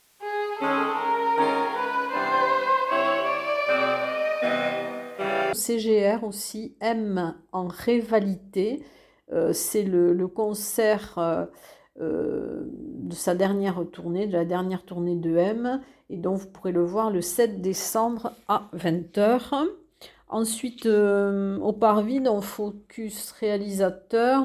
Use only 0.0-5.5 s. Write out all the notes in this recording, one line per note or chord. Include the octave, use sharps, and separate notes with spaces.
G#4
D#3 G#3 C#4 A4
A#4
G#2 D#3 G#3 C#4 F4
B4
C3 E3 G3 B3 D4 C5
D3 G3 C4 E4 C#5
D5
B2 G#3 C4
D#5
C3 E3 G3 B3
C#3 E3 G3 F5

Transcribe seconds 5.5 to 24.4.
CGR aussi, M en rivalité euh, c'est le, concert euh, de sa dernière tournée, de la dernière tournée de M, et donc vous pourrez le voir le 7 décembre à 20h. Ensuite, au Parvis, on focus réalisateur,